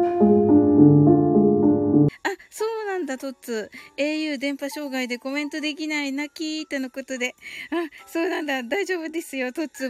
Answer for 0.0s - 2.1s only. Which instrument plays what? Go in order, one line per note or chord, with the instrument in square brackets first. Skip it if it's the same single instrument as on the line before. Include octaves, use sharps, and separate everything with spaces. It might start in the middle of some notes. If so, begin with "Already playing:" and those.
Already playing: [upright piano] F4
G#3
D4
D3
F4
G#3
D4
D3